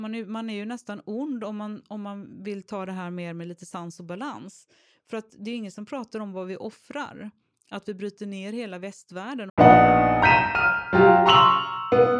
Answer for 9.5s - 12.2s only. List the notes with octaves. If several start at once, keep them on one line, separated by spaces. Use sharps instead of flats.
A#1 B3 D4 D#4 F#5
A#5 G6 B6 D#7 E7
F6 D#7
F#3 F4 G4
A#5 C6 C#6 E6 F7 F#7
B3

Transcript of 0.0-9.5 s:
Man är, man är ju nästan ond om man, om man vill ta det här mer med lite sans och balans. För att det är ingen som pratar om vad vi offrar. Att vi bryter ner hela västvärlden.